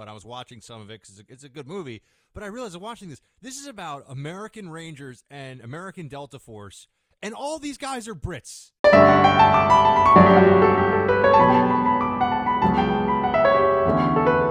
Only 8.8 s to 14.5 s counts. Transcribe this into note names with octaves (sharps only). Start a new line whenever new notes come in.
D5
G2 D3 A3 C#4 E5
F#5
G5
A5
D6
B5
A5
B5
C#6
G2 F#3 A3 C#4 D5
G4
F#4
G4
A4
G4
A4
B4
C#5
A5
B2 F#3 B3 B5
G5
A5
B5
B5
D6
F#5
A5
B5
C#2 C#3 F#3 B3 A5
G5
B5
F#5
E5
C#5
G4
E2 D3 A3 C#4
A4
B4